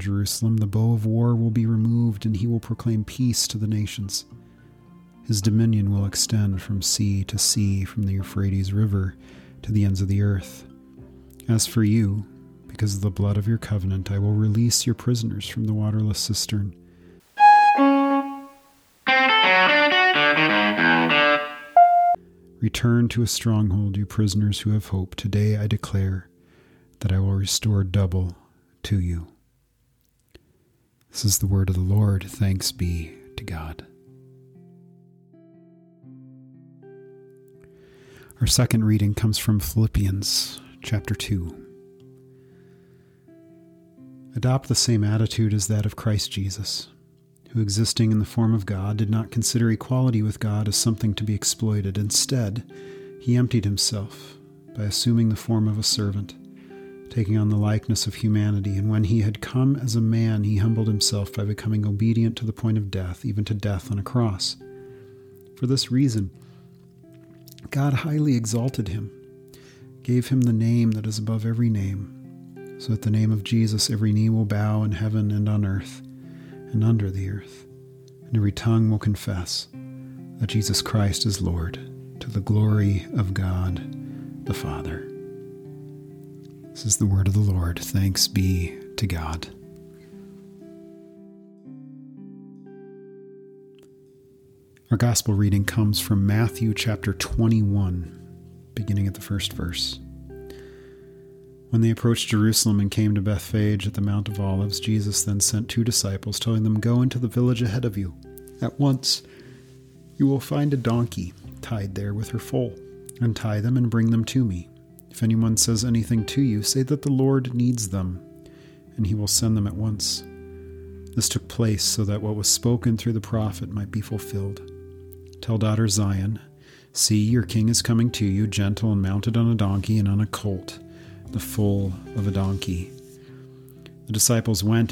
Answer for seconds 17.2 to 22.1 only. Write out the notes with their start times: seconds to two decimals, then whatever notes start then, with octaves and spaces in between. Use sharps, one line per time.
17.39 G#5
17.77 C#4
19.08 C4
19.30 A4
19.43 F#3
19.69 D4
19.92 F#4
20.15 D3
20.37 D#3
20.49 G#2
20.78 E2
21.11 D3
21.76 F5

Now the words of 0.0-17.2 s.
Jerusalem. The bow of war will be removed, and he will proclaim peace to the nations. His dominion will extend from sea to sea, from the Euphrates River to the ends of the earth. As for you, because of the blood of your covenant, I will release your prisoners from the waterless cistern.